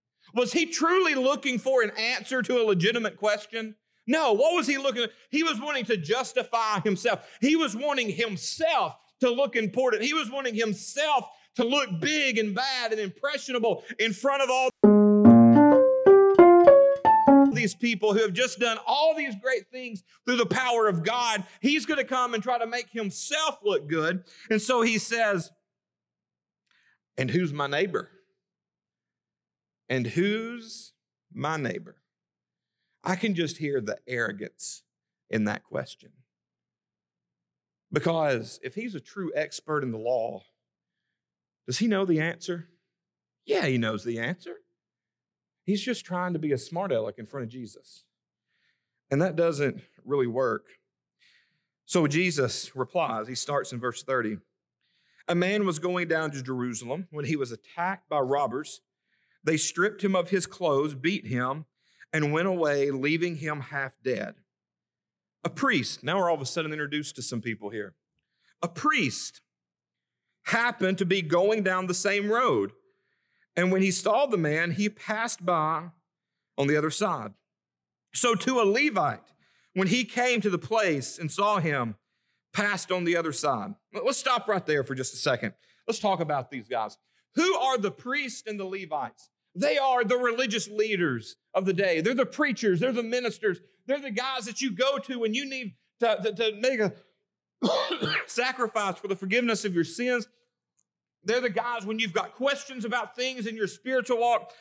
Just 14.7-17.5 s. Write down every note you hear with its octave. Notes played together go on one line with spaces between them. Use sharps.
G#3
A#2
D4
C5
G4
F4
C#5
A5
C#4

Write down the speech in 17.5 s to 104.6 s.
these people who have just done all these great things through the power of God. He's going to come and try to make himself look good. And so he says, And who's my neighbor? And who's my neighbor? I can just hear the arrogance in that question. Because if he's a true expert in the law, does he know the answer? Yeah, he knows the answer. He's just trying to be a smart aleck in front of Jesus. And that doesn't really work. So Jesus replies, he starts in verse 30. A man was going down to Jerusalem when he was attacked by robbers. They stripped him of his clothes, beat him, and went away, leaving him half dead. A priest, now we're all of a sudden introduced to some people here. A priest happened to be going down the same road. And when he saw the man, he passed by on the other side. So too a Levite, when he came to the place and saw him, passed on the other side. Let's stop right there for just a second. Let's talk about these guys. Who are the priests and the Levites? They are the religious leaders of the day. They're the preachers, they're the ministers, they're the guys that you go to when you need to, to, to make a sacrifice for the forgiveness of your sins. They're the guys when you've got questions about things in your spiritual walk.